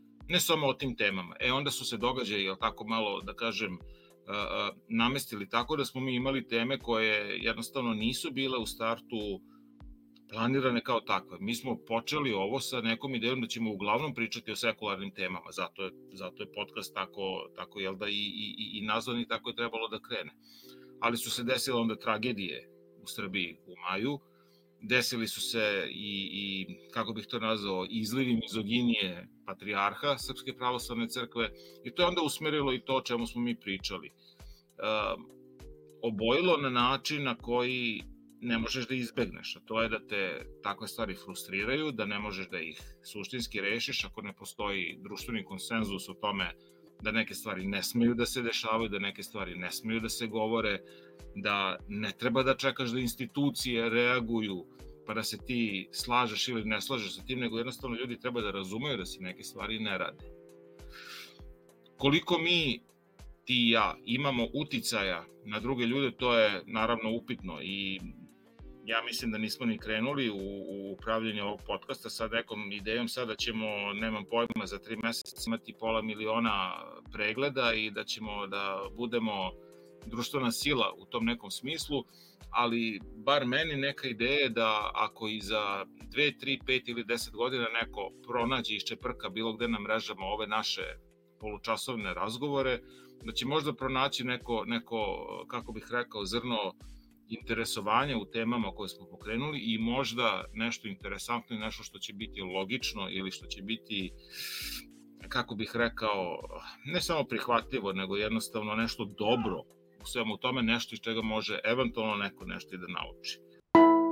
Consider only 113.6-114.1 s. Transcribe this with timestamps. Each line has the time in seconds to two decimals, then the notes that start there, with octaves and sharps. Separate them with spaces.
113.75 E4 B5